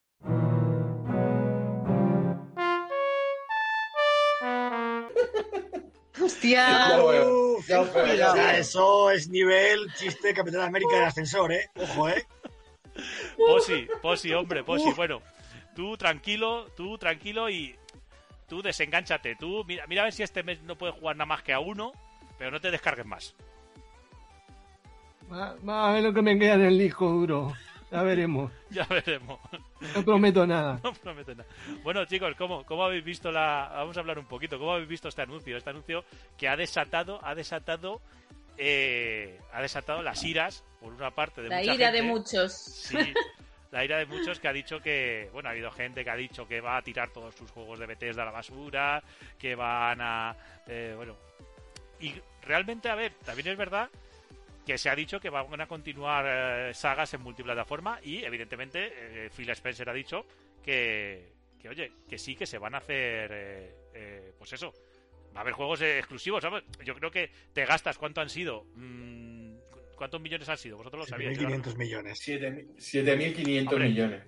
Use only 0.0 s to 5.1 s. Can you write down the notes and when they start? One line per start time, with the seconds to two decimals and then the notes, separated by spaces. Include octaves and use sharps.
0.24 A#2 D#3 E3 F#3
1.07 B2 F#3 G#3 B3
1.83 C#3 F3 G3
2.57 F4
2.91 C#5
3.50 A5
3.96 D5
4.42 B3
4.71 A#3